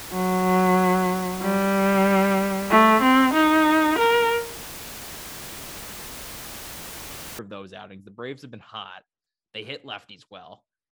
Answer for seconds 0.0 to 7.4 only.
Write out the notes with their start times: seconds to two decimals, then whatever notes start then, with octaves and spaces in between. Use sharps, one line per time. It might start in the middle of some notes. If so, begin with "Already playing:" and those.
0.13 F#3
1.42 G3
2.70 A3
3.02 C4
3.34 D#4
3.99 A#4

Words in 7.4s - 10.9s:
of those outings. The Braves have been hot. They hit lefties well.